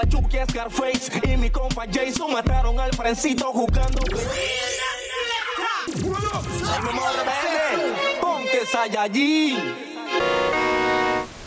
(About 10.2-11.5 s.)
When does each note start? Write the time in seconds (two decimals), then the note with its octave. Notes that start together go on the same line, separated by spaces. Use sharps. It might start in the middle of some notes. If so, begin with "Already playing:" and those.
Already playing: D#3 F#3 B3 F4
10.51 B2 A#3 D#4 F#4